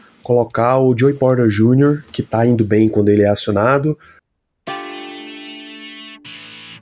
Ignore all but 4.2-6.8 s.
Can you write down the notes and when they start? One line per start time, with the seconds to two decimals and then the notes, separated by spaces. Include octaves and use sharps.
4.67 A3 D4 F4 G4 A4 G5
6.25 A2 E3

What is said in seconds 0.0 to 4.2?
colocar o Joey Porter Jr., que tá indo bem quando ele é acionado,